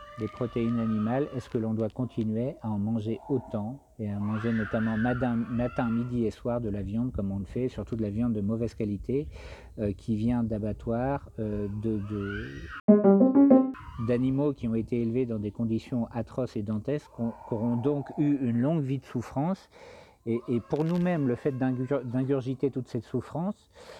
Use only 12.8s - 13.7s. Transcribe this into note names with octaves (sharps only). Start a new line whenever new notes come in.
G#3
G3
C4
C#4
C4